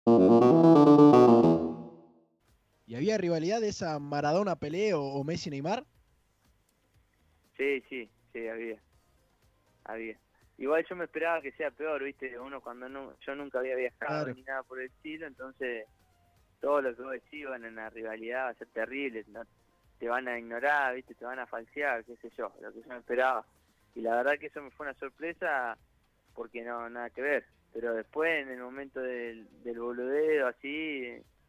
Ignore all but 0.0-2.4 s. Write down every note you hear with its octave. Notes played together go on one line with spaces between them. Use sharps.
A#2
F#2
A#2
B2
E3
E3
D3
D3
D3
B2
A#2
E2